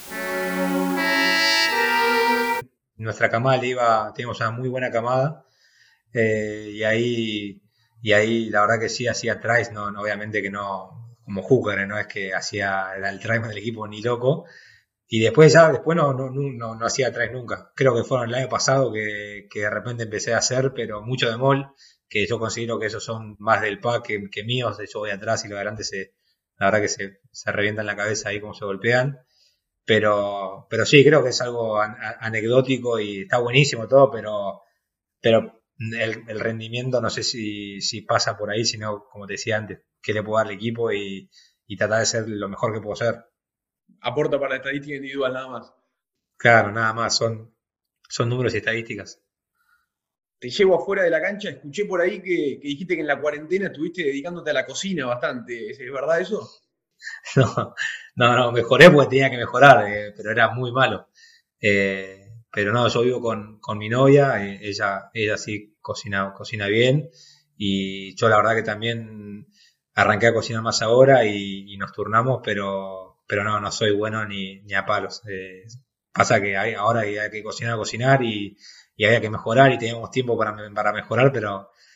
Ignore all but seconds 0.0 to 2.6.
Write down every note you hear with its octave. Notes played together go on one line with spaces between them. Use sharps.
F#3 A3 C#4
E4 A5 A#5
B3 G4 A#4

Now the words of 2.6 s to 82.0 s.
nuestra camada le iba, teníamos una muy buena camada, eh, y ahí y ahí la verdad que sí hacía tries, no, obviamente que no como hooker, no es que hacía el try del equipo ni loco, y después ya, después no, no, no, no hacía tres nunca. Creo que fueron el año pasado que, que, de repente empecé a hacer, pero mucho de mol, que yo considero que esos son más del pack que, míos. De hecho voy atrás y lo de adelante se, la verdad que se, se revientan la cabeza ahí como se golpean. Pero, pero sí, creo que es algo anecdótico y está buenísimo todo, pero, pero el, el, rendimiento no sé si, si pasa por ahí, sino como te decía antes, que le puedo dar al equipo y, y tratar de ser lo mejor que puedo ser aporta para la estadística individual nada más. Claro, nada más, son, son números y estadísticas. Te llevo afuera de la cancha, escuché por ahí que, dijiste que en la cuarentena estuviste dedicándote a la cocina bastante, ¿es verdad eso? No, no, no mejoré porque tenía que mejorar, eh, pero era muy malo. Eh, pero no, yo vivo con, mi novia, eh, ella, ella sí cocina, cocina bien y yo la verdad que también arranqué a cocinar más ahora y nos turnamos, pero pero no, no soy bueno ni, ni a palos. Eh, pasa que hay, ahora hay, que cocinar, cocinar y, y había que mejorar y teníamos tiempo para, para mejorar, pero,